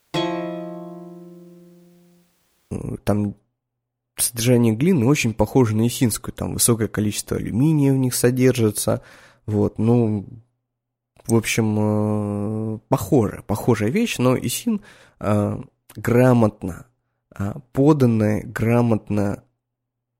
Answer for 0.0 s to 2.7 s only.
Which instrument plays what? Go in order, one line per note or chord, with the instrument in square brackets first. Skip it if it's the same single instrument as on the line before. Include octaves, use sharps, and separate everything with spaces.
[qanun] F3 E4 D#5 C#6